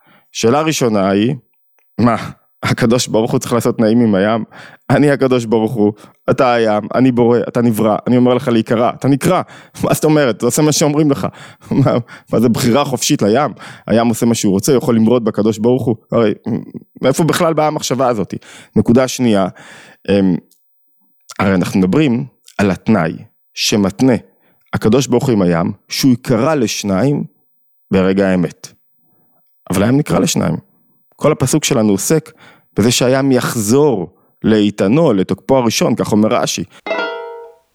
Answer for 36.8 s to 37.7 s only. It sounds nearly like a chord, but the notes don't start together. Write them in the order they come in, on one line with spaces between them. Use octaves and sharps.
G#4 E5 B4 A#4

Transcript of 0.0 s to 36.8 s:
שאלה ראשונה היא, מה, הקדוש ברוך הוא צריך לעשות תנאים עם הים? אני הקדוש ברוך הוא, אתה הים, אני בורא, אתה נברא, אני אומר לך להיקרא, אתה נקרא, מה זאת אומרת? אתה עושה מה שאומרים לך. מה, מה זה בחירה חופשית לים? הים עושה מה שהוא רוצה, יכול למרוד בקדוש ברוך הוא, הרי מאיפה בכלל באה המחשבה הזאת? נקודה שנייה, אמ, הרי אנחנו מדברים על התנאי שמתנה הקדוש ברוך הוא עם הים, שהוא יקרא לשניים ברגע האמת. אבל הים נקרא לשניים. כל הפסוק שלנו עוסק בזה שהים יחזור לאיתנו, לתוקפו הראשון, כך אומר רש"י,